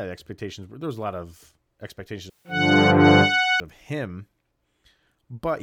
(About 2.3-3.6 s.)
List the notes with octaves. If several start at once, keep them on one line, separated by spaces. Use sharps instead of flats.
G2 D3 F3 F#5
F#5